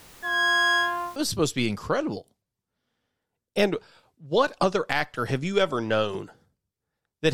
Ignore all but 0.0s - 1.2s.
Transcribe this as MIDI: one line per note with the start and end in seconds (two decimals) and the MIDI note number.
0.25 1.11 65
0.25 0.94 92